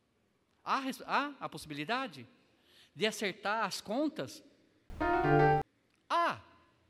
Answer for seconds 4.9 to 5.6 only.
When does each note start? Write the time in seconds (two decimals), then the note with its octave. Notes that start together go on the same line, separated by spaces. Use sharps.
5.01 D#4 F4
5.13 F#4
5.24 D3 F4 G4
5.39 G4 A4